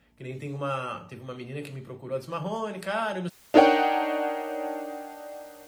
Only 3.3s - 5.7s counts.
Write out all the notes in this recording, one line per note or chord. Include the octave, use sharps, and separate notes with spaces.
D4 D#4 A#4 C#5 F#5 G5